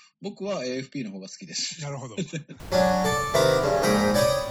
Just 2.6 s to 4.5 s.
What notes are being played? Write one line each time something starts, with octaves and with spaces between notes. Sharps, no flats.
F#3 C#4 D4
A4 D5 A5
C3 D#3 B3 E4 A#5 D6
G2 C#3
A#1 G#2 D#4 G5 A#5 B5
C#5 D5 G5 B5 C#6 D#6